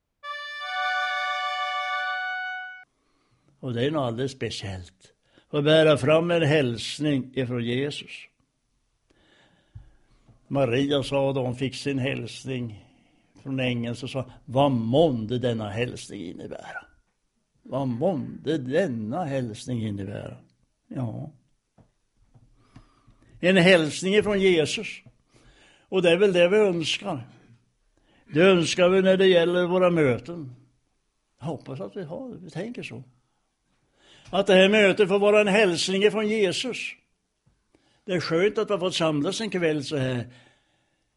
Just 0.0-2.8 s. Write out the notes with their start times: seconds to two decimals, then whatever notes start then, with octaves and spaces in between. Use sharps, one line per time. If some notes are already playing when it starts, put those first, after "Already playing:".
0.24 D5
0.62 F#5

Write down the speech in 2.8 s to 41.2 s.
Och det är något alldeles speciellt. Att bära fram en hälsning ifrån Jesus. Maria sa då hon fick sin hälsning från ängeln så sa vad månde denna hälsning innebära? Vad månde denna hälsning innebära? Ja. En hälsning från Jesus. Och det är väl det vi önskar. Det önskar vi när det gäller våra möten. Jag hoppas att vi har vi tänker så. Att det här mötet får vara en hälsning från Jesus. Det är skönt att vi har fått samlas en kväll så här